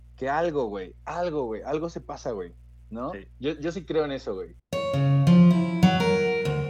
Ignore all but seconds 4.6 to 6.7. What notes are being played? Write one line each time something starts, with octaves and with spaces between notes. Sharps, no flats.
C#5
C#3
F3
E4
F#3
A#4
D2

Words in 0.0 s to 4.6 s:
que algo, güey, algo, güey, algo se pasa, güey, ¿no? Sí. Yo, yo sí creo en eso, güey.